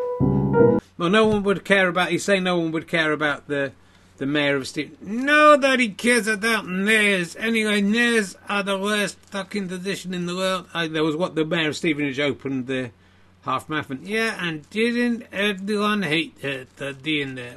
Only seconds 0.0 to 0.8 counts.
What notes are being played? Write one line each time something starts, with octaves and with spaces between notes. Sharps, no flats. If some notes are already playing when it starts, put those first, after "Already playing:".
Already playing: B4
C#2 B2 G3 C#4
A#4
A#2 G3 C#4 E4 B4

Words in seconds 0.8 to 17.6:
Well, no one would care about. You say no one would care about the the mayor of Stevenage. Nobody cares about mayors. Anyway, mayors are the worst fucking position in the world. I, there was what the mayor of Stevenage opened the half marathon. Yeah, and didn't everyone hate uh, the D in there?